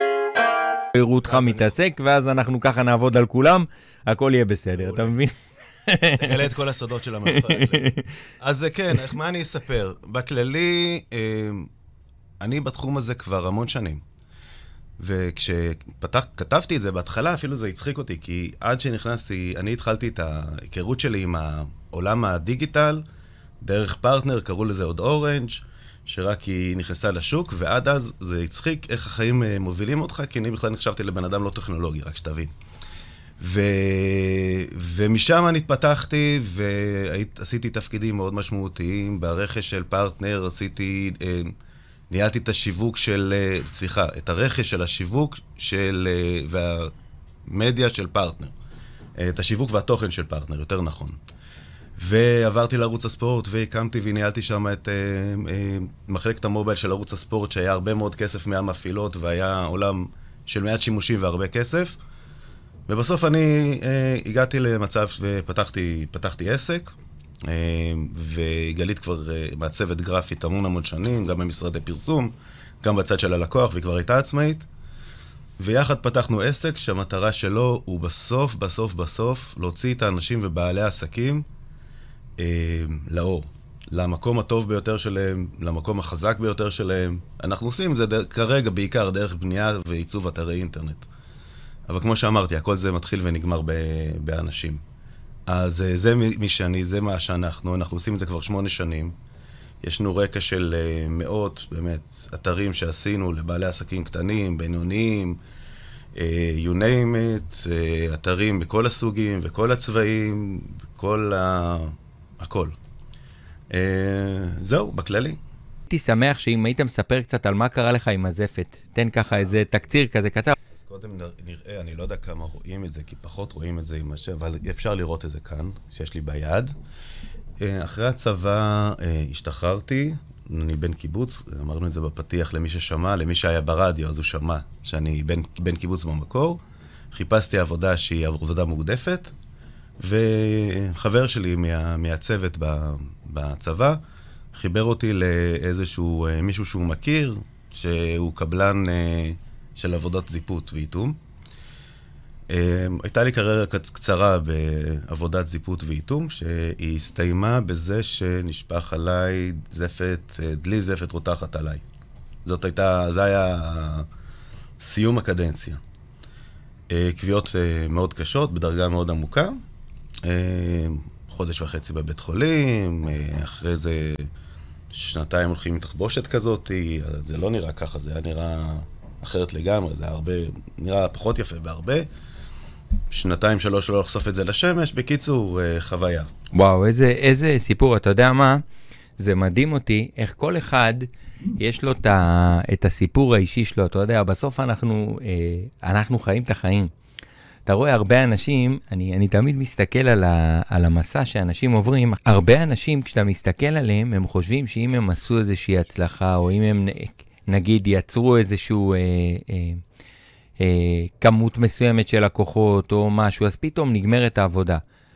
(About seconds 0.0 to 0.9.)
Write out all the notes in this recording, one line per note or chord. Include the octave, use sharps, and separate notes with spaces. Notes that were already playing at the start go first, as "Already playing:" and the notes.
Already playing: C#4 F4 G#4
A#3 C#4 E4 G5